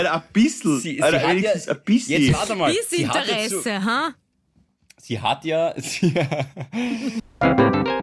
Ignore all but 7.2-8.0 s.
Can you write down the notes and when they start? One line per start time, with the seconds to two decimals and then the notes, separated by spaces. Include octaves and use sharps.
7.41 C#2 E3 G#3 C4 F5
7.58 A2 C#3 A#3 C4 G4 B4
7.73 G2 D3 A4
7.86 A#4 C5 G#5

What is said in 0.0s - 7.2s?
Alter, ein bisschen. Sie- sie Alter, hat ja- wenigstens ein bisschen. Jetzt warte mal. So- Interesse, ha? Sie hat ja, sie, äh,